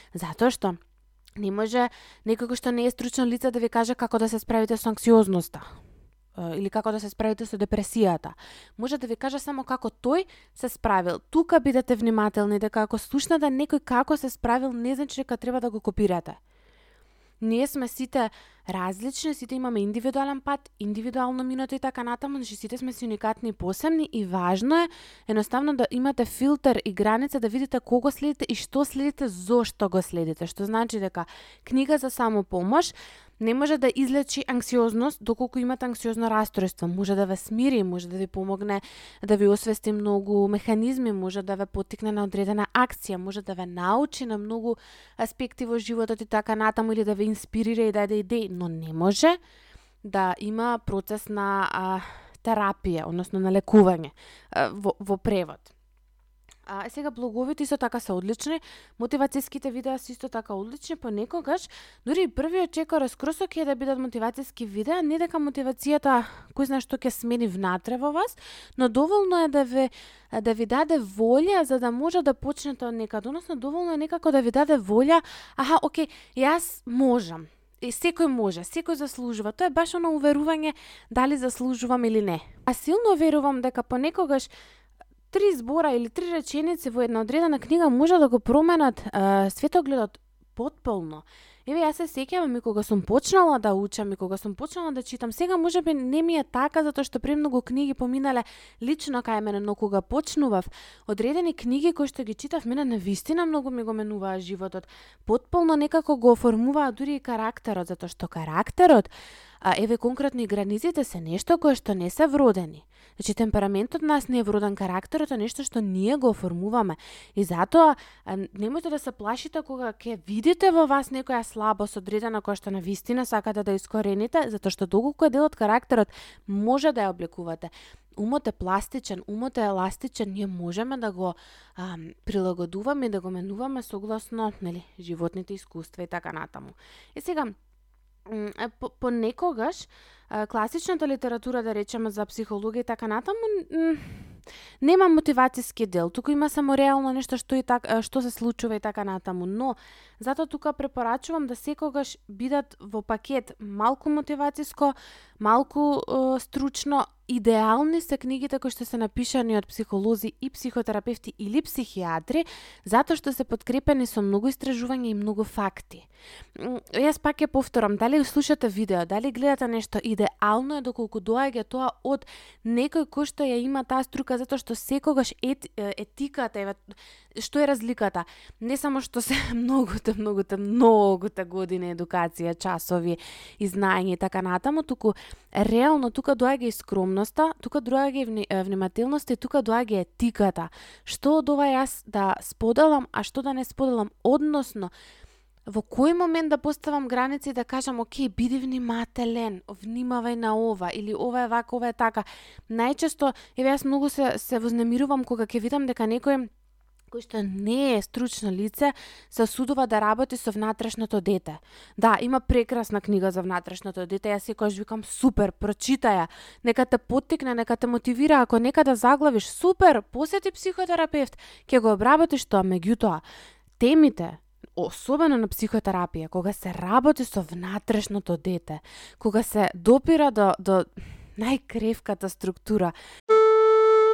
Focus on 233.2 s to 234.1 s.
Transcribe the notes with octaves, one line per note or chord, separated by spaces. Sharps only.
A4